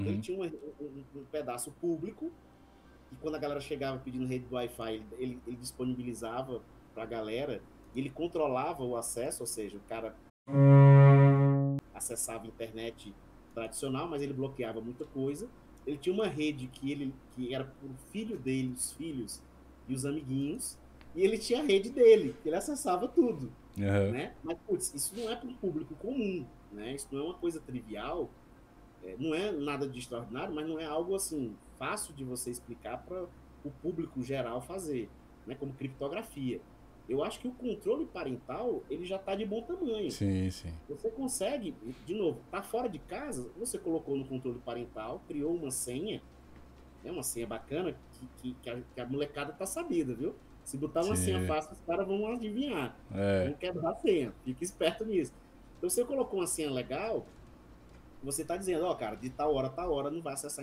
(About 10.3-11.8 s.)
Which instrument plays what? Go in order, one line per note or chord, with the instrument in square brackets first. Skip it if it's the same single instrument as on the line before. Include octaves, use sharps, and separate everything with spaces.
[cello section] C#3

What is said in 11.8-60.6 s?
acessava a internet tradicional, mas ele bloqueava muita coisa. Ele tinha uma rede que ele que era para o filho dele, os filhos e os amiguinhos, e ele tinha a rede dele, que ele acessava tudo, uhum. né? Mas putz, isso não é para o público comum, né? Isso não é uma coisa trivial, é, não é nada de extraordinário, mas não é algo assim fácil de você explicar para o público geral fazer, né? Como criptografia. Eu acho que o controle parental ele já está de bom tamanho. Sim, sim. Você consegue, de novo, tá fora de casa, você colocou no controle parental, criou uma senha, né, uma senha bacana que, que, a, que a, molecada tá sabida, viu? Se botar uma sim. senha fácil, os caras vão adivinhar. É. Vão quebrar a senha. Fica esperto nisso. Então, você colocou uma senha legal, você tá dizendo, ó, oh, cara, de tal hora a tal hora não vai acessar